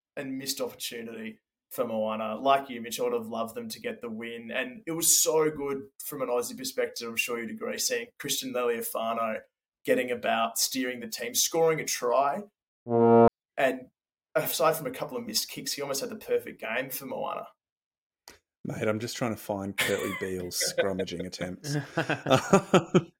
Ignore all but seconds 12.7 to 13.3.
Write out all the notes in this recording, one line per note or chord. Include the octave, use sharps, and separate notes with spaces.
A#2